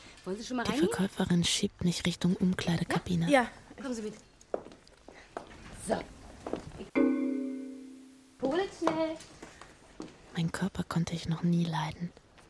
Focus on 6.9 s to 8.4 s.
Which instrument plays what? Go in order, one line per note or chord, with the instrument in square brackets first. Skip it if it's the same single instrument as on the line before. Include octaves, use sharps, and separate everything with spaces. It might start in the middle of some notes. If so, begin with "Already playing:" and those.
[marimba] C4 D4 E4 G#4 A#4 C#5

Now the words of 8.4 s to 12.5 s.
hole es schnell. Mein Körper konnte ich noch nie leiden.